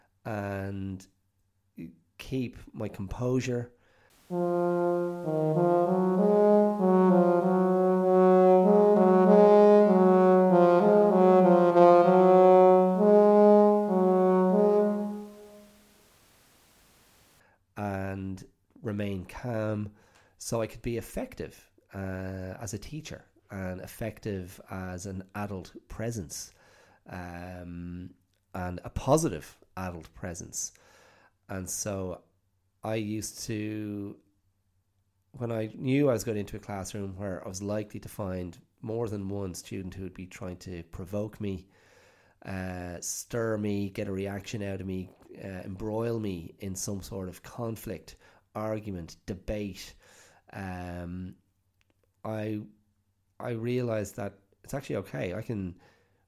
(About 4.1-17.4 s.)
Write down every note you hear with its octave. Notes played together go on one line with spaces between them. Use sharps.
F3
D#3
F3
F#3
G#3
F#3
F3
F#3
F#3
G#3
F#3
G#3
F#3
F3
G#3
F#3
F3
F3
F#3
G#3
F#3
G#3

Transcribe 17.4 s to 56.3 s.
and remain calm so I could be effective uh, as a teacher and effective as an adult presence um, and a positive adult presence. And so I used to, when I knew I was going into a classroom where I was likely to find more than one student who would be trying to provoke me, uh, stir me, get a reaction out of me, uh, embroil me in some sort of conflict, argument, debate. Um, I I realized that it's actually okay. I can